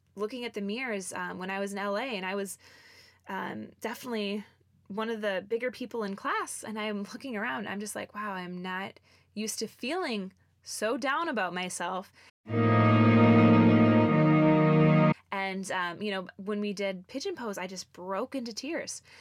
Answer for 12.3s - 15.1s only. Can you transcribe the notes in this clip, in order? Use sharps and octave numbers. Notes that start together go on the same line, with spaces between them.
A2 F3 A#3 D#4
D#3 F#3 A#3 D#4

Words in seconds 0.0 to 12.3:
looking at the mirrors um, when I was in LA, and I was um, definitely one of the bigger people in class. And I'm looking around, I'm just like, wow, I'm not used to feeling so down about myself.